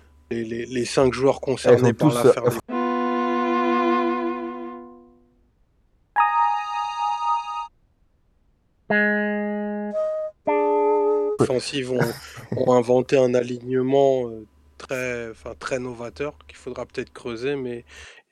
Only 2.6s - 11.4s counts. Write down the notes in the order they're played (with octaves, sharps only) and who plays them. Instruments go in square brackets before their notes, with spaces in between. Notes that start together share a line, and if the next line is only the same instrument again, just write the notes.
[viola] B3 F4
[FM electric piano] G#5 A#5 D#6
[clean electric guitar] G#3
[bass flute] D#5
[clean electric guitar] D4 [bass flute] G#4